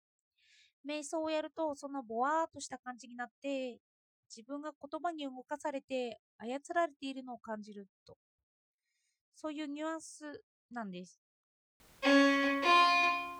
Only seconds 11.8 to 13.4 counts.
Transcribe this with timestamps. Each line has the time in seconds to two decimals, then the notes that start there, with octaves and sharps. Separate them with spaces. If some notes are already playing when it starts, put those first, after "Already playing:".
12.03 C#4
12.62 F4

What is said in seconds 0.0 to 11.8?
瞑想をやると、そのぼわーっとした感じになって、自分が言葉に動かされて操られているのを感じると。そういうニュアンスなんです。